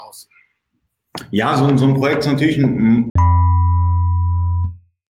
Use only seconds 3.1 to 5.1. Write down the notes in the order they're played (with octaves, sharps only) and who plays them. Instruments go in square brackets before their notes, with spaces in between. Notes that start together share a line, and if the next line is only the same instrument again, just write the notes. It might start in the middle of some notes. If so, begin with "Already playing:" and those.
[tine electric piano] F2 B5